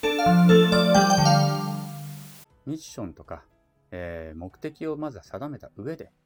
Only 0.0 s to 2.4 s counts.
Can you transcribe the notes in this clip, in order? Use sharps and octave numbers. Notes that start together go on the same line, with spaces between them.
D4 A4
F5
F3
A3 A4
F3 D5
G3 G5
G5
D3
F5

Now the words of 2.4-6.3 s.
ミッションとか、えー、目的をまずは定めた上で、